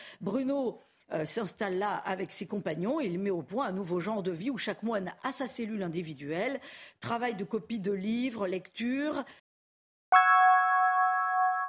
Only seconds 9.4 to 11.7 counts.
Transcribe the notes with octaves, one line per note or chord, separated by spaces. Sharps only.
F#5 C#6 E6 G#6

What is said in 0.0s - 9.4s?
Bruno euh, s'installe là avec ses compagnons et il met au point un nouveau genre de vie où chaque moine a sa cellule individuelle, travail de copie de livres, lecture,